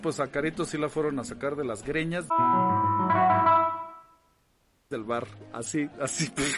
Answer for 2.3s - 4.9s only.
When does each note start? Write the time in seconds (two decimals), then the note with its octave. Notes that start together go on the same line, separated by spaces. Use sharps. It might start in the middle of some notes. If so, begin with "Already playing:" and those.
Already playing: E4
2.38 B2
2.53 F#3
2.69 G#2
2.84 G#2
2.99 F#3
3.10 E4
3.15 F#3 F#4
3.30 G#2 E4
3.46 E4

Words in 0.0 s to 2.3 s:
pues a Carito sí la fueron a sacar de las greñas